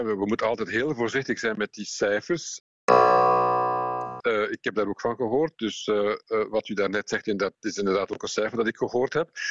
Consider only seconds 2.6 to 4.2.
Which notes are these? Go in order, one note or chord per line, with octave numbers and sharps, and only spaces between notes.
B1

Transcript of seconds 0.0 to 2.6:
We, moeten altijd heel voorzichtig zijn met die cijfers.